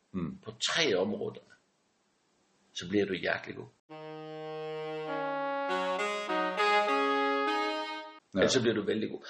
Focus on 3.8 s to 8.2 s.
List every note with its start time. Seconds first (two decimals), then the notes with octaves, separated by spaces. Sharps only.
3.91 D#3
5.09 C#4
5.68 F#3
5.98 G#3
6.28 F#3 D#4
6.57 G#3 G#4
6.87 C#4 G#4
7.48 D#4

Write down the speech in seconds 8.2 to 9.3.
Ja. Ja. Altså bliver du vældig god.